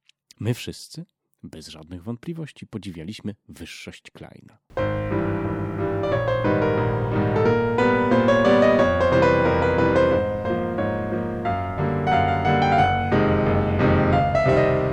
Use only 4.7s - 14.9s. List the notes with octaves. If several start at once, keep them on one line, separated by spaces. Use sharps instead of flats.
G#1 C5
G2 E3 G3
G#1
G2 E3 G3
D5
A#1 C#5
C5
G#2 D#3 G3 B4
A#4
A#1
G#2 D#3 G3
A4
A#2 A#4
G3 B3 B4
A#2 C5
C#5
G3 B3 D5
D#5
F2 C#5
C5
C3 E3 G3 C5
B4
F2 A#4
B4
C3 E3 G3 B4
C5
G#2 C5
F3 A#3 C5
G#2 C#5
F3 A#3
F#2 F5
D3 G3 A#3
F#5
F#2 F5
F5
D3 G3 A#3 F#5
G5
F5
F#1 F#5
F2 C3 D#3 G#3
F#1
F2 C3 D#3 G#3
C#2 F5
E5
C3 D#3 G3 C4 E5
D#5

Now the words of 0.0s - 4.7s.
My wszyscy, bez żadnych wątpliwości, podziwialiśmy wyższość Kleina.